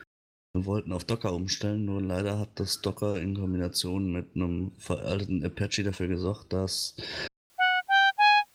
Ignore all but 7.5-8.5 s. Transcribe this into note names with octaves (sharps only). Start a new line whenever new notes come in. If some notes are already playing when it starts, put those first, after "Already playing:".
F#5
G5
G#5